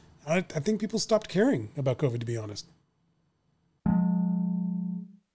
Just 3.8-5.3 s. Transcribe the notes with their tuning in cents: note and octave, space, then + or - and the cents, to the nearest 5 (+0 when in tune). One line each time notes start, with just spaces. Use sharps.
F3 +40 G#3 +0